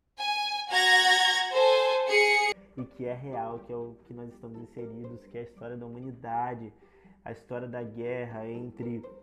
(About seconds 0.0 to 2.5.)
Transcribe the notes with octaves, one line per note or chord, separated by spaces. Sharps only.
G#5
F#4 F#5 A#5 G#6 A#6
A4 C5 G#5
G#4 C#7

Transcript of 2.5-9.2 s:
e que é real, que é o que nós estamos inseridos, que é a história da humanidade, a história da guerra entre